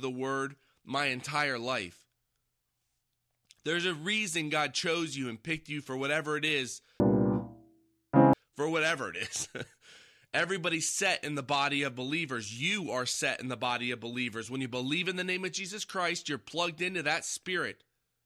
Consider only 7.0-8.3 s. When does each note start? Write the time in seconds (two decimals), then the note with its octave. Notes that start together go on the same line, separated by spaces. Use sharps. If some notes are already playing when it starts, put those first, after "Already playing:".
Already playing: C2 A#2 G3 B3 D4
8.13 C#3 E3 G#3 C4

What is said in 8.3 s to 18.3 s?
for whatever it is. Everybody's set in the body of believers. You are set in the body of believers. When you believe in the name of Jesus Christ, you're plugged into that spirit.